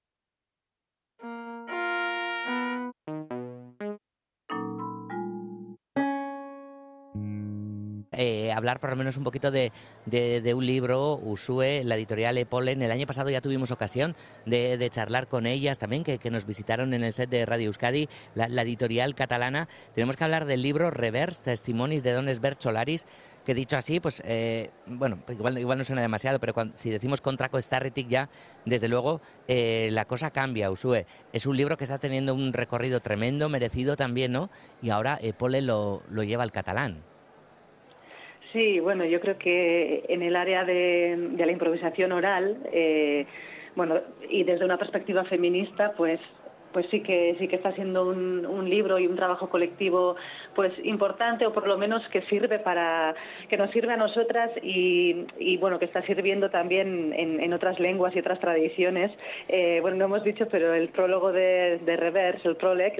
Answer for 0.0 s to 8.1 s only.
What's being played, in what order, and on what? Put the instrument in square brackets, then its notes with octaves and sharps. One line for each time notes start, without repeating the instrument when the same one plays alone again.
[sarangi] A#3
[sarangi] F4 [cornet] A#4
[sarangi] B3
[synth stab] D#3
B2
G#3
[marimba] A#2 F#3 A#3 C#4 D#4 A4
B5 C6 E6
G3 G#3 F4 G#5
[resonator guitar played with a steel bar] C#4
[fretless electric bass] G#2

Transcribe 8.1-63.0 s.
eh, hablar por lo menos un poquito de, de- un libro, Usue, la editorial Epolen. El año pasado ya tuvimos ocasión de, de charlar con ellas también, que, que nos visitaron en el set de Radio Euskadi, la, editorial catalana. Tenemos que hablar del libro Reverse, Testimonies de Don Esbert Solaris, que dicho así, pues eh, bueno, pues igual, igual no suena demasiado, pero si decimos Contraco Starretic ya, desde luego eh, la cosa cambia, Usue. Es un libro que está teniendo un recorrido tremendo, merecido también, ¿no? Y ahora Epole lo, lo lleva al catalán. Sí, bueno, yo creo que en el área de, de la improvisación oral, eh, bueno, y desde una perspectiva feminista, pues pues sí que sí que está siendo un, libro y un trabajo colectivo pues importante o por lo menos que sirve para que nos sirve a nosotras y, bueno que está sirviendo también en, otras lenguas y otras tradiciones. Eh, bueno no hemos dicho pero el prólogo de, de Reverse el proleg